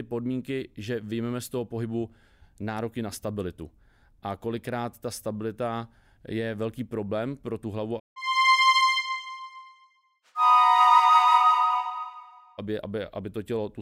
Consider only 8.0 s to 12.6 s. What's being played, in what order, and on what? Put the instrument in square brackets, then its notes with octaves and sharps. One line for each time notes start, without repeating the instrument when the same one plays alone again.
[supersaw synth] C6
[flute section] F#5 A#5 B5 D#6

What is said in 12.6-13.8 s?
aby, aby, aby to tělo tu